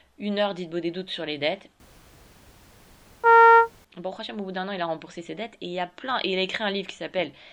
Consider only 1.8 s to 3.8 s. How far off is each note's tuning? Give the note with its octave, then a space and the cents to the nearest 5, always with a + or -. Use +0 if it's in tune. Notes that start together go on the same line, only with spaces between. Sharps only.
A#4 -25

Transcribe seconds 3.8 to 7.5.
Bon, au bout d'un an, il a remboursé ses dettes. Et il y a plein. Il a écrit un livre qui s'appelle